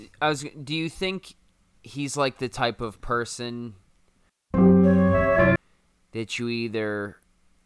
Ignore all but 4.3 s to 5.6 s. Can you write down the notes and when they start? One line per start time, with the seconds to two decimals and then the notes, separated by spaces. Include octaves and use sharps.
4.54 F#2 C4 G4
4.84 C#5
5.14 F2 C#3 E5
5.38 C2 F#2 F4 E6 D7